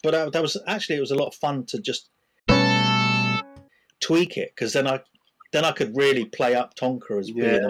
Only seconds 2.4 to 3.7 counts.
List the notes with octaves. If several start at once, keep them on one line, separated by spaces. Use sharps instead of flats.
B2 G3 A3 C#4 A4 B4